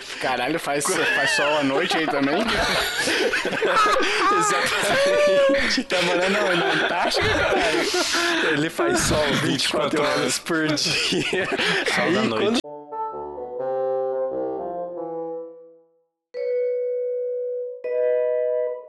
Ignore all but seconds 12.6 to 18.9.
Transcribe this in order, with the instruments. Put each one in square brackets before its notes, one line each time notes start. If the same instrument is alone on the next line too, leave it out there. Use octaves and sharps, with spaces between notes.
[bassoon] D3
A4
D2
B3
C3
C4
C2
F3
E3
[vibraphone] B4 C#5
[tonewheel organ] B4 [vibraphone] D#5